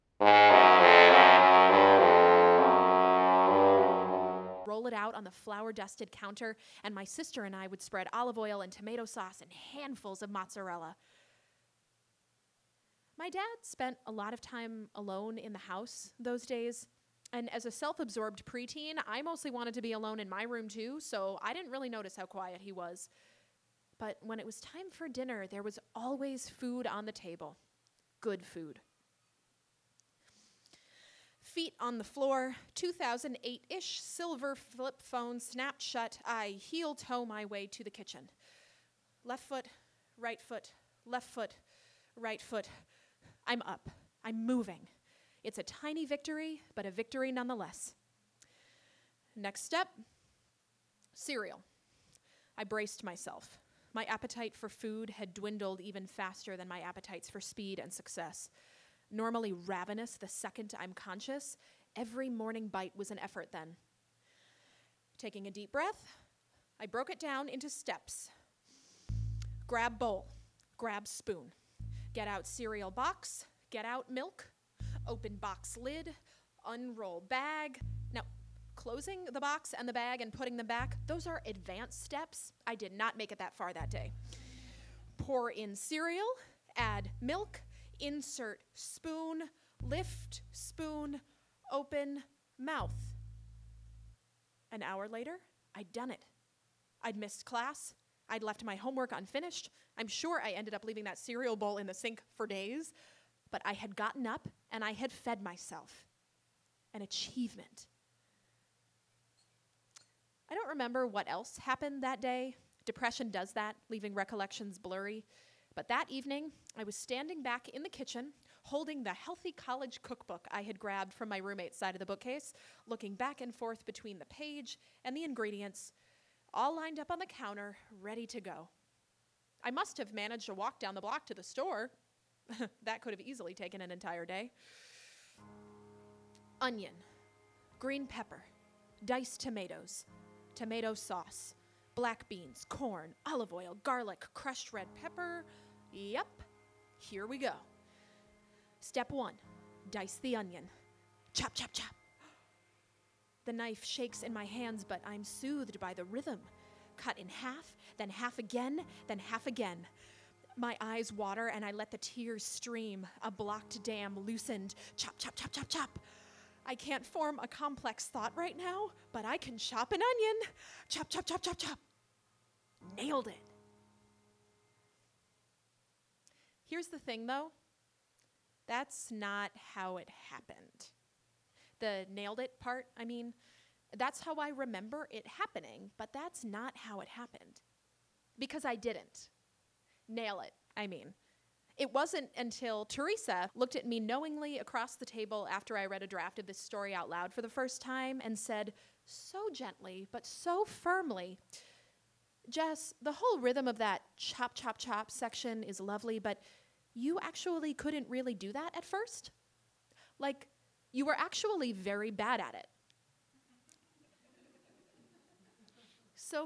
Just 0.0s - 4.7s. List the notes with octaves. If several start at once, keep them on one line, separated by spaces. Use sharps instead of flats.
G#2
F#2
F2
F#2
F#2
G2
F2
F#2
G2
F#2
F#2